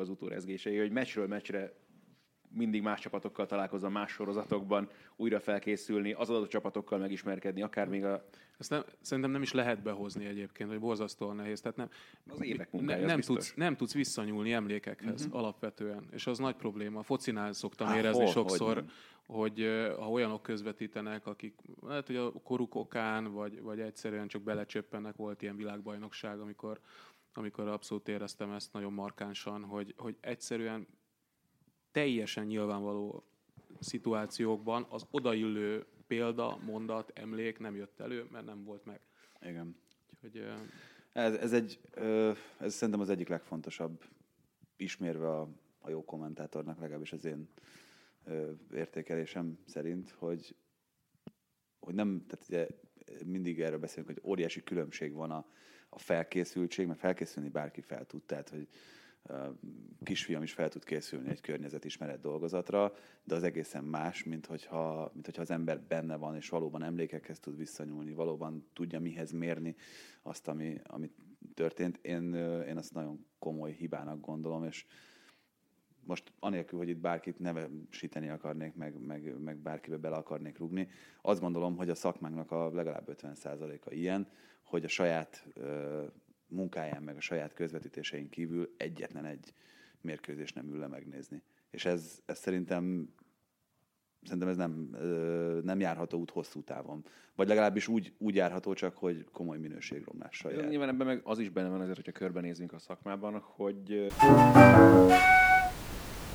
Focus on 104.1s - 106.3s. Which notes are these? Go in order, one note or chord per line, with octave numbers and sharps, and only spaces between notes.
A5
C#3
B2 D3
A5
G2 B2 G5
F#2 A2
F#2
F#5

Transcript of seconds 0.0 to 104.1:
az utórezgései, hogy meccsről meccsre mindig más csapatokkal találkozom, más sorozatokban, újra felkészülni, az adott csapatokkal megismerkedni, akár még a... Ezt nem, szerintem nem is lehet behozni egyébként, hogy borzasztóan nehéz. Tehát nem, az évek munkája, ne, nem, tudsz, nem tudsz visszanyúlni emlékekhez uh-huh. alapvetően, és az nagy probléma. Focinál szoktam Há, érezni hol, sokszor, hogy, hogy ha olyanok közvetítenek, akik lehet, hogy a koruk okán, vagy, vagy egyszerűen csak belecsöppennek, volt ilyen világbajnokság, amikor amikor abszolút éreztem ezt nagyon markánsan, hogy, hogy egyszerűen teljesen nyilvánvaló szituációkban az odaillő példa, mondat, emlék nem jött elő, mert nem volt meg. Igen. Úgyhogy, ez, ez, egy, ez szerintem az egyik legfontosabb ismérve a, a jó kommentátornak, legalábbis az én értékelésem szerint, hogy, hogy nem, tehát ugye mindig erről beszélünk, hogy óriási különbség van a, a felkészültség, mert felkészülni bárki fel tud, tehát hogy kisfiam is fel tud készülni egy környezetismeret dolgozatra, de az egészen más, mint hogyha, mint hogyha az ember benne van, és valóban emlékekhez tud visszanyúlni, valóban tudja mihez mérni azt, ami, ami történt. Én, én azt nagyon komoly hibának gondolom, és most anélkül, hogy itt bárkit nevesíteni akarnék, meg, meg, meg bárkibe bele akarnék rugni, azt gondolom, hogy a szakmánknak a legalább 50%-a ilyen, hogy a saját munkáján, meg a saját közvetítésein kívül egyetlen egy mérkőzés nem ül le megnézni. És ez, ez szerintem szerintem ez nem, nem járható út hosszú távon. Vagy legalábbis úgy, úgy járható csak, hogy komoly minőségromlással jár. Nyilván ebben meg az is benne van azért, hogyha körbenézünk a szakmában, hogy